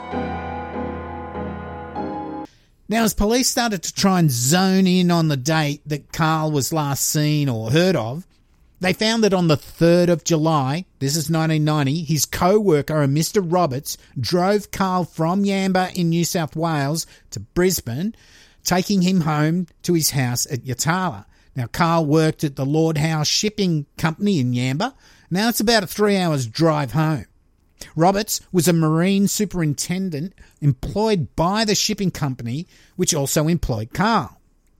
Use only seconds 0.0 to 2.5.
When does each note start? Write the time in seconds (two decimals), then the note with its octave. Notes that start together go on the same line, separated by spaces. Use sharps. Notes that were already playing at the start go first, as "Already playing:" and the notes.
Already playing: E2 F3 G#3 B3 F#5 B5
0.11 E2 C#3 F3 G#3 B3 G5
0.73 E2 C#3 F3 G#3 B3
1.34 E2 C#3 F3 G#3 B3
1.95 F#2 D#3 G3 C4 D#4 G#5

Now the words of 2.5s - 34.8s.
Now, as police started to try and zone in on the date that Carl was last seen or heard of, they found that on the 3rd of July, this is 1990, his co-worker, a Mr. Roberts, drove Carl from Yamba in New South Wales to Brisbane, taking him home to his house at Yatala. Now, Carl worked at the Lord Howe Shipping Company in Yamba. Now it's about a three hours drive home. Roberts was a marine superintendent employed by the shipping company, which also employed Carl.